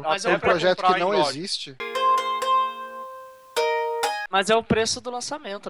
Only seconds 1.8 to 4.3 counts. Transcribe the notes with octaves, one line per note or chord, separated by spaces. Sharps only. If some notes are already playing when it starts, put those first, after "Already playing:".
Already playing: A#3 F4 G#4
C5
C5
C5
A#4 D#5
D#5 G#5